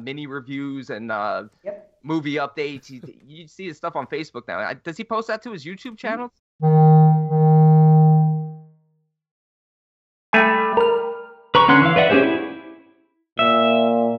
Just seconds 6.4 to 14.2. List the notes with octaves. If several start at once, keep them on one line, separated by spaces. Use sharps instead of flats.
D#3
D#3
G3 A3 G5 G#5
A#4 F6
B4 A#5 C#6
D3 C#4 F#5 C6 F#6
E3 F5
B4 D5 E5 F#5
C#4 D4 G4 G#4 C5
E4
A#2 E5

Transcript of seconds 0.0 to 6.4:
mini reviews and uh, Yep. movie updates. He, you see his stuff on Facebook now. Does he post that to his YouTube channel